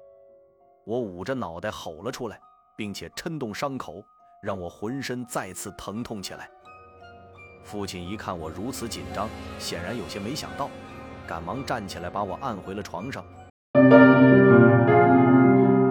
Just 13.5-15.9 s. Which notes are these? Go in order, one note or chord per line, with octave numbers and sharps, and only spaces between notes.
C3 D5
C3 A#4 D5
C3
G3
A#2
A#2
F3 F4 G#4
C3
C3
G3
G3